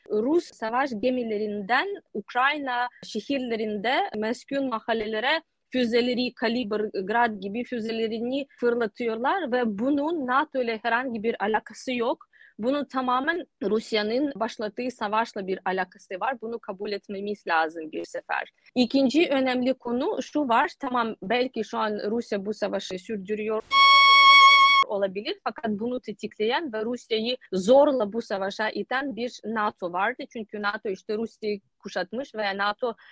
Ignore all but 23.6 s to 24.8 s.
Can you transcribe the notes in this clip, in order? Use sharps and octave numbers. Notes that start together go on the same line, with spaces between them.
C#6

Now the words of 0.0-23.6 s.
Rus savaş gemilerinden Ukrayna şehirlerinde meskun mahallelere füzeleri, Kaliber, Grad gibi füzelerini fırlatıyorlar ve bunun NATO ile herhangi bir alakası yok. Bunun tamamen Rusya'nın başlattığı savaşla bir alakası var. Bunu kabul etmemiz lazım bir sefer. İkinci önemli konu şu var. Tamam belki şu an Rusya bu savaşı sürdürüyor